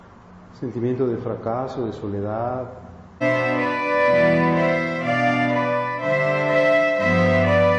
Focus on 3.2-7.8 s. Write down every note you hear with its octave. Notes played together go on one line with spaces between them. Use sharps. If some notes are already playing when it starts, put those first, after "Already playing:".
Already playing: B2 B3 D4 C5 E5
B4 D5
E2 B2 G3 B3 E4
C5 E5
B2 B3 D4 D5 F5
B4 D5
D3 G3 D4 C5 E5
C5 E5
G2 F3 B3 C5 E5
B4 D5